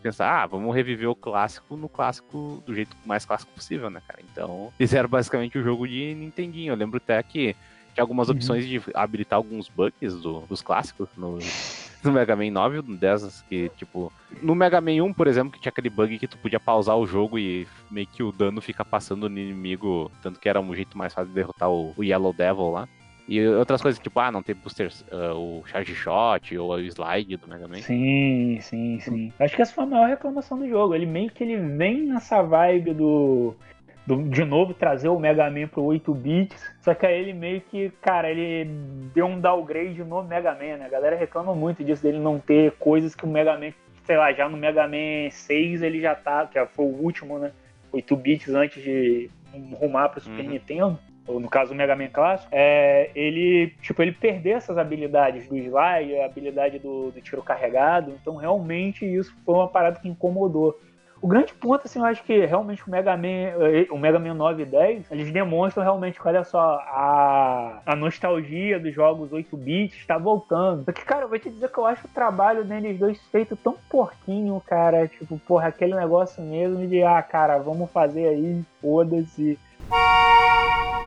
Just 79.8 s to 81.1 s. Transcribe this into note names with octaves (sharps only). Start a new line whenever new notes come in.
A#4 F#5 A#5 C#6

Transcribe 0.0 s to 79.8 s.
pensaram, ah, vamos reviver o clássico no clássico do jeito mais clássico possível, né, cara? Então, fizeram basicamente o jogo de Nintendinho. Eu lembro até que tinha algumas Uhum. opções de habilitar alguns bugs do- dos clássicos no, no Mega Man 9, um dessas que, tipo, no Mega Man 1, por exemplo, que tinha aquele bug que tu podia pausar o jogo e meio que o dano fica passando no inimigo, tanto que era um jeito mais fácil de derrotar o, o Yellow Devil lá. E outras coisas, tipo, ah, não tem boosters, ah, o Charge Shot ou o Slide do Mega Man. Sim, sim, sim. Acho que essa foi a maior reclamação do jogo. Ele meio que ele vem nessa vibe do, do de novo trazer o Mega Man pro 8 bits, só que aí ele meio que, cara, ele deu um downgrade no Mega Man, né? A galera reclama muito disso dele não ter coisas que o Mega Man, sei lá, já no Mega Man 6 ele já tá, que foi o último, né? 8 bits antes de rumar pro Super Uhum. Nintendo ou no caso o Mega Man clássico, é, ele, tipo, ele perdeu essas habilidades do slide, a habilidade do, do tiro carregado, então realmente isso foi uma parada que incomodou. O grande ponto, assim, eu acho que realmente o Mega Man, eh, o Mega Man 9 e 10, eles demonstram realmente que, olha só, a, a nostalgia dos jogos 8 bits está voltando. Só que, cara, eu vou te dizer que eu acho o trabalho deles dois feito tão porquinho, cara, tipo, porra, aquele negócio mesmo de, ah, cara, vamos fazer aí, foda-se.